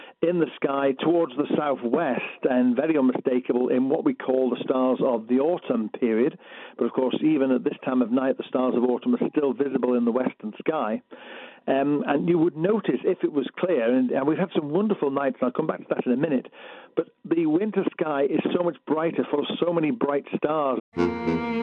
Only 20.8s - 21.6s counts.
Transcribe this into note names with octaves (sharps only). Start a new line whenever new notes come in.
F2 A#3
E2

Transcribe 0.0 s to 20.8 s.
in the sky towards the southwest, and very unmistakable in what we call the stars of the autumn period. But of course, even at this time of night, the stars of autumn are still visible in the western sky. Um, and you would notice if it was clear, and, and, we've had some wonderful nights, and I'll come back to that in a minute, but the winter sky is so much brighter, of so many bright stars.